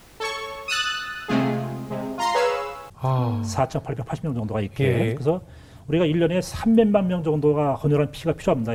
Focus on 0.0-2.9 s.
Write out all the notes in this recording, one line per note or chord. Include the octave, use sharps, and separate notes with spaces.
A4 C#5 C#6
D#6 E6 F#6 A6
C3 G#3 A3 F4 G#4
C3 G#3
F4 A#5 C6
G#4 B4 C#5 F5 E6